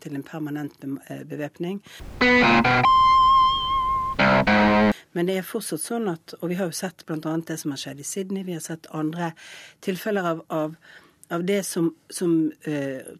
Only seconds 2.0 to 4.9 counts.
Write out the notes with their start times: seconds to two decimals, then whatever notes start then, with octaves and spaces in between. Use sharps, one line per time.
2.22 B3
2.42 C#2 A#2
2.65 B2
2.85 C6
4.19 C2
4.47 G#2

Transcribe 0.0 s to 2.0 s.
til en permanent eh, bevæpning.